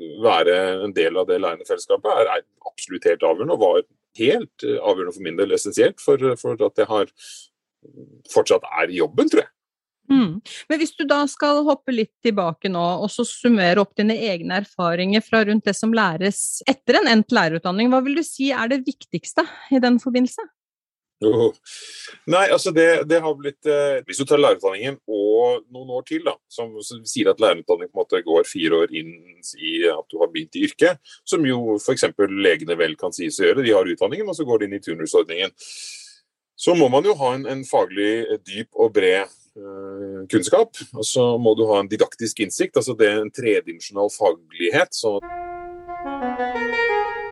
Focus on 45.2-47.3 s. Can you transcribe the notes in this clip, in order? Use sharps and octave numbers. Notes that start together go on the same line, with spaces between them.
F4
F4
C#4
B3
B3
A#4
A#4
G#4
A#4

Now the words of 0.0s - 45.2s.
være en del av det lærende fellesskapet er, er, absolutt helt avgjørende, og var helt eh, avgjørende for min del essensielt for, for at jeg har fortsatt er i jobben, tror jeg. Mm. Men hvis du da skal hoppe litt tilbake nå, og så summere opp dine egne erfaringer fra rundt det som læres etter en endt lærerutdanning, hva vil du si er det viktigste i den forbindelse? Oh. Nei, altså det, det har blitt eh, Hvis du tar lærerutdanningen og noen år til, da, som, som sier at lærerutdanning på en måte går fire år inn i at du har begynt i yrket, som jo f.eks. legene vel kan sies å gjøre. De har utdanningen, og så går de inn i turnusordningen. Så må man jo ha en, en faglig dyp og bred Eh, kunnskap. Og så må du ha en didaktisk innsikt, altså det er en tredimensjonal faglighet, sånn